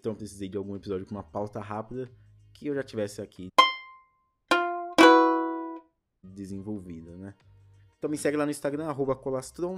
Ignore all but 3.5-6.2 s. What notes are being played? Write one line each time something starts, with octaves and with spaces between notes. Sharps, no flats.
C6
F4
E4 F#4 B4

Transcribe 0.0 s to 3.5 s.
então precisei de algum episódio com uma pauta rápida que eu já tivesse aqui